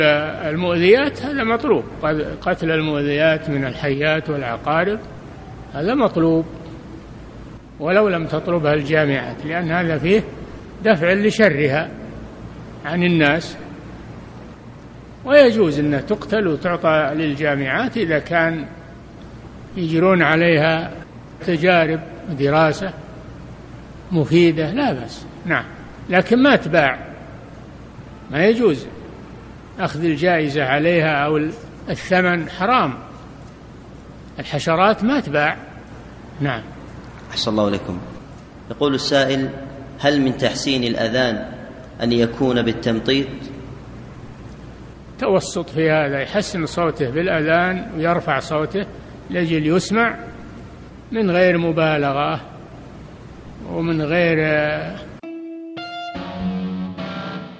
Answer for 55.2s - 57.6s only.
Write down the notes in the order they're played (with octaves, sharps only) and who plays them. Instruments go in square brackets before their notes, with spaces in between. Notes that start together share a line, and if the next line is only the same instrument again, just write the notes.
[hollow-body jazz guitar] E4
[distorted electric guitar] F5
[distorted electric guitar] F#2 [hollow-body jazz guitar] F3 C#4 [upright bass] D4
[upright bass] F#3 G#3
[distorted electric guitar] B1 G3 [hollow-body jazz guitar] F2 E5 [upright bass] D#3